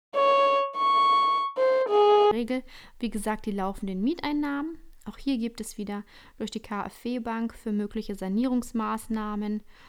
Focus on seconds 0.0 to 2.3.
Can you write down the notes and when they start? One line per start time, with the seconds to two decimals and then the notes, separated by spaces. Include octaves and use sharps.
0.16 C#5
0.77 C#6
1.57 C5
1.89 G#4